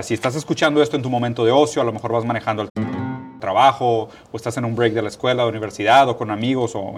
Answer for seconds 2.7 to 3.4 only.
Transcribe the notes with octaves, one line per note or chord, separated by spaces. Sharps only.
A2
F2
C3
F#2
C3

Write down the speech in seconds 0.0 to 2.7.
si estás escuchando esto en tu momento de ocio, a lo mejor vas manejando el